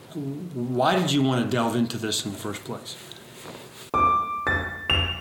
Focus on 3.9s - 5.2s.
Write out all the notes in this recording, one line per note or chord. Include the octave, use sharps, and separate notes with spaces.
D6
A6
F7